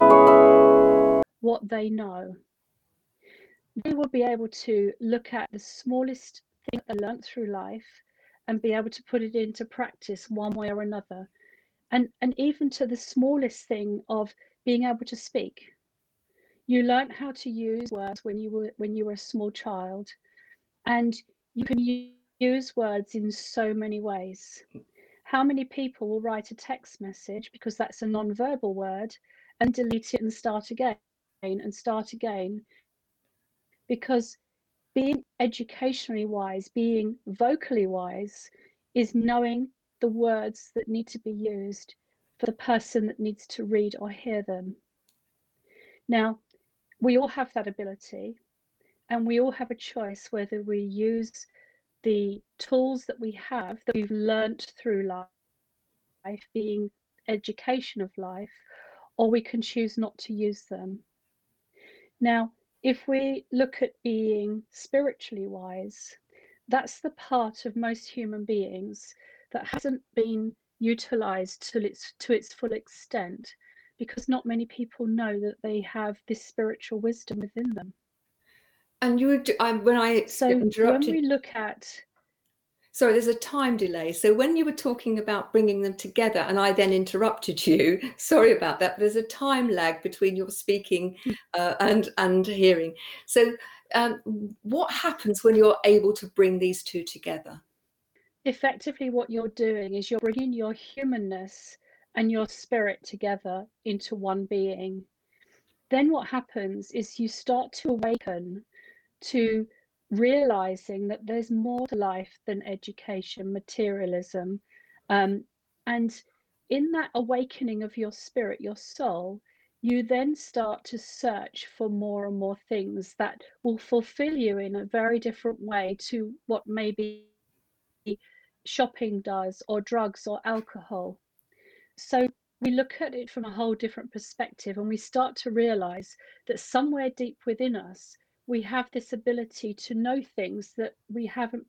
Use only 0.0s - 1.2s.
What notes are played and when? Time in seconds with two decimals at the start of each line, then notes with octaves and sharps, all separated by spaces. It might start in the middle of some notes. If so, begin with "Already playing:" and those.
Already playing: C#3 G#3 B3 E4 B4 E5
0.10 G#4 C#5
0.27 B4 E5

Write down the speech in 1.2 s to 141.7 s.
what they know. They will be able to look at the smallest thing they learned through life and be able to put it into practice one way or another. And, and even to the smallest thing of being able to speak. You learned how to use words when you were when you were a small child, and you can use words in so many ways. How many people will write a text message because that's a non-verbal word and delete it and start again and start again? Because being educationally wise, being vocally wise, is knowing the words that need to be used for the person that needs to read or hear them. Now, we all have that ability, and we all have a choice whether we use the tools that we have that we've learnt through life, being education of life, or we can choose not to use them. Now, if we look at being spiritually wise, that's the part of most human beings that hasn't been utilized to its to its full extent because not many people know that they have this spiritual wisdom within them. And you would, I, when I So when we look at sorry, there's a time delay. So when you were talking about bringing them together, and I then interrupted you, sorry about that. There's a time lag between your speaking uh, and and hearing. So um, what happens when you're able to bring these two together? effectively what you're doing is you're bringing your humanness and your spirit together into one being. Then what happens is you start to awaken to realizing that there's more to life than education, materialism. Um, and in that awakening of your spirit, your soul, you then start to search for more and more things that will fulfill you in a very different way to what maybe shopping does, or drugs or alcohol. So we look at it from a whole different perspective and we start to realize that somewhere deep within us, we have this ability to know things that we haven't